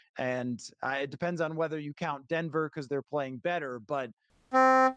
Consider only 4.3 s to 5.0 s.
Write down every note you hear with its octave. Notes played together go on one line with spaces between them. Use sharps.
C4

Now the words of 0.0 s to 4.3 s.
and uh, it depends on whether you count Denver because they're playing better, but